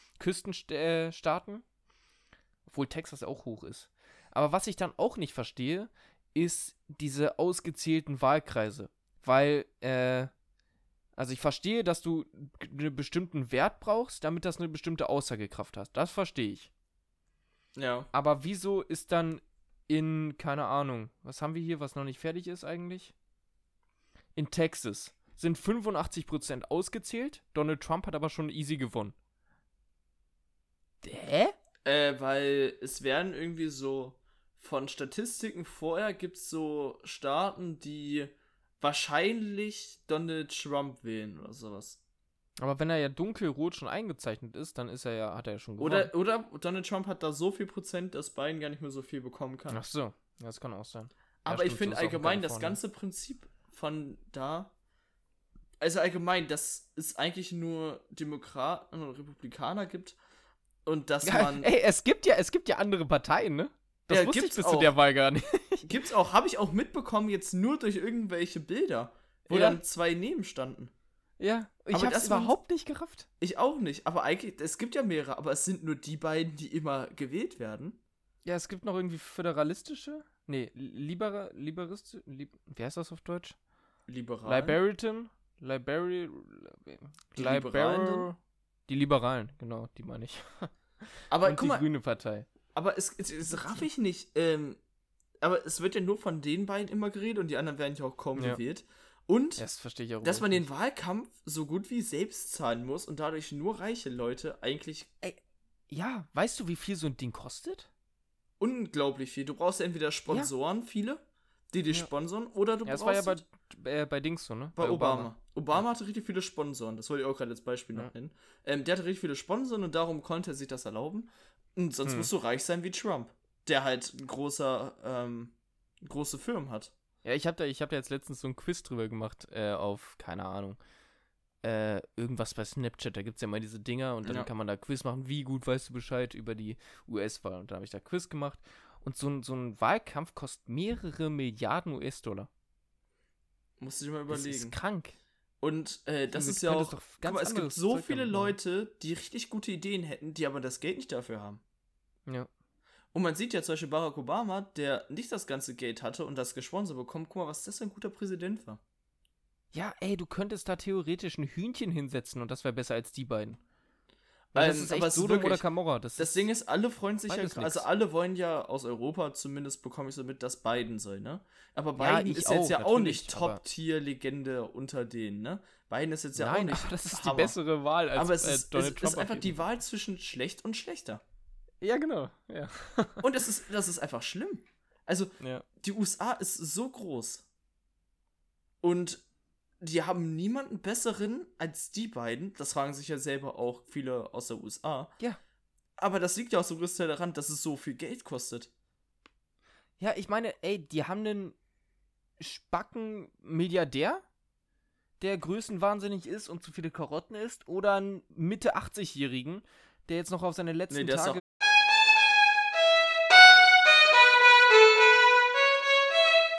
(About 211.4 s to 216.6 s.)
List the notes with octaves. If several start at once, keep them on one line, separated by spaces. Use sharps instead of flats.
G#5
A5
G#5
E5
F#5
D#5
B4
B4
A4
B4
C#5
C#5
E5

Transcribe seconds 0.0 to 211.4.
Küstenstaaten, obwohl Texas auch hoch ist. Aber was ich dann auch nicht verstehe, ist diese ausgezählten Wahlkreise. Weil, äh, also ich verstehe, dass du einen bestimmten Wert brauchst, damit das eine bestimmte Aussagekraft hast. Das verstehe ich. Ja. Aber wieso ist dann in, keine Ahnung, was haben wir hier, was noch nicht fertig ist eigentlich? In Texas sind 85% ausgezählt, Donald Trump hat aber schon easy gewonnen. Hä? Äh, weil es werden irgendwie so von Statistiken vorher gibt es so Staaten, die wahrscheinlich Donald Trump wählen oder sowas. Aber wenn er ja dunkelrot schon eingezeichnet ist, dann ist er ja, hat er ja schon gewonnen. Oder, oder Donald Trump hat da so viel Prozent, dass Biden gar nicht mehr so viel bekommen kann. Ach so, das kann auch sein. Aber ja, ich finde allgemein das ganze Prinzip von da, also allgemein, dass es eigentlich nur Demokraten und Republikaner gibt und dass ja, man. Ey, es gibt ja, es gibt ja andere Parteien, ne? Das ja, wusste ich bis auch. zu der Wahl gar nicht. Gibt's auch, habe ich auch mitbekommen, jetzt nur durch irgendwelche Bilder, wo dann zwei neben standen. Ja, ich habe das überhaupt nicht gerafft. Ich auch nicht, aber eigentlich, es gibt ja mehrere, aber es sind nur die beiden, die immer gewählt werden. Ja, es gibt noch irgendwie föderalistische, nee, libera, liberistische, li, wie heißt das auf Deutsch? Liberal. Liberitan, Liberi, die Liberalen, die Liberalen, genau, die meine ich. Aber Und guck die Grüne Partei. Aber es, es, es raff ich nicht. Ähm, aber es wird ja nur von den beiden immer geredet und die anderen werden ja auch kaum ja. gewählt. Und das dass man den Wahlkampf so gut wie selbst zahlen muss und dadurch nur reiche Leute eigentlich. Ey, ja, weißt du, wie viel so ein Ding kostet? Unglaublich viel. Du brauchst entweder Sponsoren, ja. viele, die dich ja. sponsern, oder du ja, brauchst. Das war ja bei, äh, bei Dings so, ne? Bei, bei Obama. Obama. Obama hatte richtig viele Sponsoren, das wollte ich auch gerade als Beispiel noch nennen. Ähm, der hatte richtig viele Sponsoren und darum konnte er sich das erlauben. Und sonst hm. musst du reich sein wie Trump, der halt ein großer, ähm, große Firmen hat. Ja, ich habe da, hab da jetzt letztens so ein Quiz drüber gemacht, äh, auf, keine Ahnung, äh, irgendwas bei Snapchat, da gibt es ja immer diese Dinger und dann ja. kann man da Quiz machen, wie gut weißt du Bescheid über die US-Wahl. Und da habe ich da Quiz gemacht und so, ein, so ein Wahlkampf kostet mehrere Milliarden US-Dollar. Musst du dir mal überlegen. Das ist krank. Und äh, das ist ja auch. Guck mal, es gibt so Zeug viele Leute, die richtig gute Ideen hätten, die aber das Geld nicht dafür haben. Ja. Und man sieht ja zum Beispiel Barack Obama, der nicht das ganze Geld hatte und das gesponsert bekommt. Guck mal, was das für ein guter Präsident war. Ja, ey, du könntest da theoretisch ein Hühnchen hinsetzen und das wäre besser als die beiden. Weil das ähm, ist echt Sodom oder Camorra. Das, das Ding ist, alle freuen sich ja, also alle wollen ja aus Europa, zumindest bekomme ich so mit, dass Biden soll, ne? Aber Biden ja, ist auch, jetzt ja auch nicht Top-Tier-Legende unter denen, ne? Biden ist jetzt ja Nein, auch nicht. Aber das ist Hammer. die bessere Wahl als aber es ist, äh, Donald es Trump. ist einfach die Wahl zwischen schlecht und schlechter. Ja, genau, ja. und es ist, das ist einfach schlimm. Also, ja. die USA ist so groß. Und die haben niemanden besseren als die beiden. Das fragen sich ja selber auch viele aus der USA. Ja. Aber das liegt ja auch so größtenteils daran, dass es so viel Geld kostet. Ja, ich meine, ey, die haben einen Spacken-Milliardär, der größenwahnsinnig ist und zu viele Karotten isst, oder einen Mitte 80-Jährigen, der jetzt noch auf seine letzten nee, der Tage.